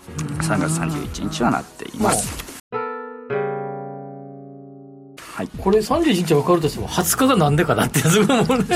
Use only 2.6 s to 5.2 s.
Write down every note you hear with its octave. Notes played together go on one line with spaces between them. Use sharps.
B3 A4 A#4
C#3 G3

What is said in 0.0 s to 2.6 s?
3月31日はなっています、